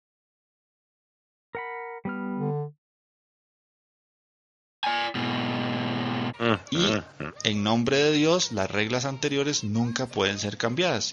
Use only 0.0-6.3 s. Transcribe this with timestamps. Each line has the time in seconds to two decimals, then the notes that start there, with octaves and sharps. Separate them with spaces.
1.55 A#4 F#5 B5
2.05 G3 B3 F6
2.35 D3
4.84 D5 G#5
5.15 G#2 B2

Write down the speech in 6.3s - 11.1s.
Y en nombre de Dios, las reglas anteriores nunca pueden ser cambiadas.